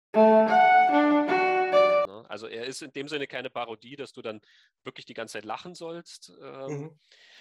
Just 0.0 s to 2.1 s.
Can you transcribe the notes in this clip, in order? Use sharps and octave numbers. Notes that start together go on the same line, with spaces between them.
A3
F#5
D4
F#4
D5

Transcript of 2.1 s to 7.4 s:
Ne? Also er ist in dem Sinne keine Parodie, dass du dann wirklich die ganze Zeit lachen sollst. Ähm, mhm.